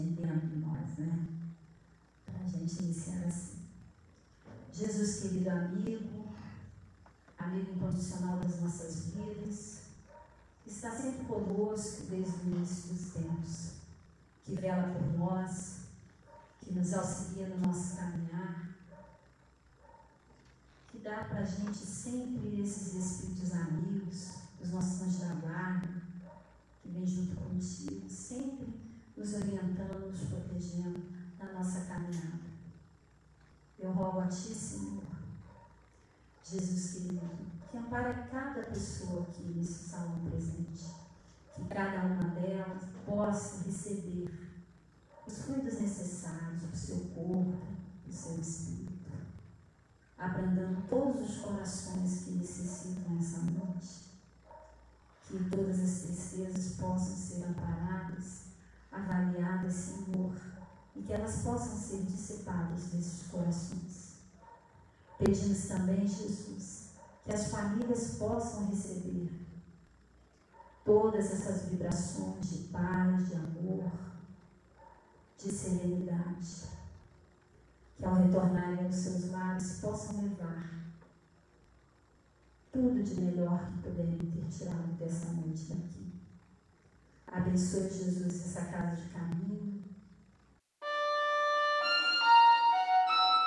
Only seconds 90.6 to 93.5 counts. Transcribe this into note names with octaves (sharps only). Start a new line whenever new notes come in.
D5
F6
A#5
F#5
E6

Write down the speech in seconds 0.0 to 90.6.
tem dentro de nós, né? Para a gente iniciar assim. Jesus, querido amigo, amigo incondicional das nossas vidas, está sempre conosco desde o início dos tempos, que vela por nós, que nos auxilia no nosso caminhar, que dá para a gente sempre esses espíritos amigos, os nossos anjos da guarda, que vem junto contigo, sempre nos orientando, nos protegendo na nossa caminhada. Eu rogo a Ti, Senhor, Jesus querido, que ampare cada pessoa aqui nesse salão presente, que cada uma delas possa receber os fluidos necessários para o seu corpo, para o seu espírito, abrandando todos os corações que necessitam essa noite, que todas as tristezas possam ser amparadas avaliadas, Senhor, e que elas possam ser dissipadas desses corações. Pedimos também, Jesus, que as famílias possam receber todas essas vibrações de paz, de amor, de serenidade, que ao retornarem aos seus lares possam levar tudo de melhor que puderem ter tirado dessa noite daqui. Abençoe, Jesus, essa casa de caminho